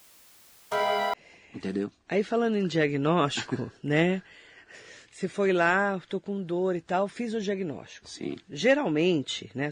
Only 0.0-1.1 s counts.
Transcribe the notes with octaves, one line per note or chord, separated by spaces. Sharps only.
G#3 A3 B3 E5 F5 G5 B5